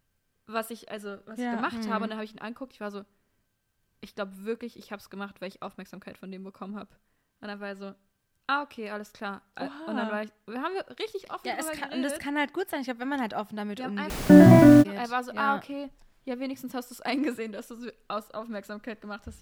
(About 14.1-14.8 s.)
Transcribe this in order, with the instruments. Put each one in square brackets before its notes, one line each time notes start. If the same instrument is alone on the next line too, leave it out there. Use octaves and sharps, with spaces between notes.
[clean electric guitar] F#3 D4
E4
B2
E4
B2 D4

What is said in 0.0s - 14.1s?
was ich, also, was Ja. ich gemacht Mhm. habe. Und dann habe ich ihn angeguckt. Ich war so, ich glaube wirklich, ich habe es gemacht, weil ich Aufmerksamkeit von dem bekommen habe. Und dann war er so, ah, okay, alles klar. Äh, Oha. Und dann war ich, wir haben wir richtig offen Ja, es kann, und das kann halt gut sein. Ich glaube, wenn man halt offen damit haben umgeht.